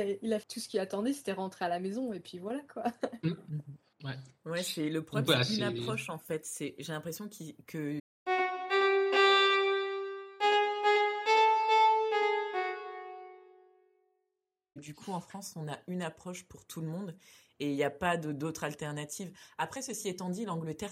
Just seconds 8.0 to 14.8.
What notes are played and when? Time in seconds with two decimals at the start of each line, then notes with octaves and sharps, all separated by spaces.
8.27 F#4
8.70 G4
9.13 G4
10.41 G#4
10.84 G#4
11.26 A4
11.69 A4
12.12 G#4
12.54 F#4